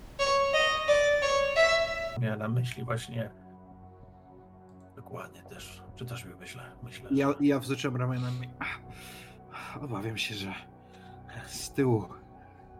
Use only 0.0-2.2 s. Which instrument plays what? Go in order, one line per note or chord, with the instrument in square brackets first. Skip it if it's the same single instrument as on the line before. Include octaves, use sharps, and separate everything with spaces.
[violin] C#5
D#5
D5
C#5
E5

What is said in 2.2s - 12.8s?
miała na myśli właśnie. Dokładnie też. Czy też mi myślę? Myślę. Ja, że- ja wzruszam ramionami. Obawiam się, że z tyłu